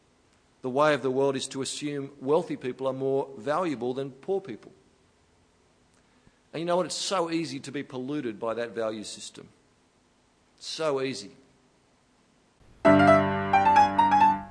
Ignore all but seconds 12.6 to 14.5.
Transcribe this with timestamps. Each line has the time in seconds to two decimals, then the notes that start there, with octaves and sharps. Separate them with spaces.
12.85 G2 D3 G3 E5
12.99 F5
13.07 E5
13.53 G5
13.65 A5
13.76 G#5
13.98 A#5
14.11 G#5
14.20 A5